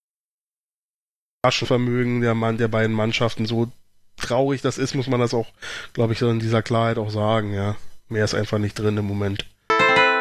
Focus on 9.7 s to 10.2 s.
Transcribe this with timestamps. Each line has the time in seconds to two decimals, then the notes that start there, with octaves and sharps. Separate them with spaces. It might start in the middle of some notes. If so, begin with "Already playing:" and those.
Already playing: E4 A4
9.79 C5
9.88 C4
9.96 B4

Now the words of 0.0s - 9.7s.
Überraschungsvermögen der Mann der beiden Mannschaften. So traurig das ist, muss man das auch, glaube ich, in dieser Klarheit auch sagen. Ja, mehr ist einfach nicht drin im Moment.